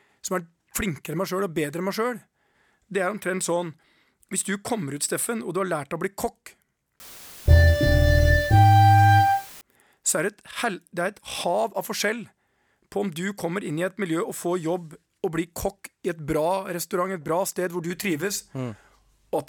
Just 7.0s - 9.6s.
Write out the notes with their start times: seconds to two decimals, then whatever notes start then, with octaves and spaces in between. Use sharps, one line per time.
7.48 E2 C3 D5
7.81 D#1 C3 D4
8.50 G#2 G5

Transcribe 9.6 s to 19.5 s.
så er det et, det er et hav av forskjell på om du kommer inn i et miljø og får jobb og blir kokk i et bra restaurant, et bra sted hvor du trives, og at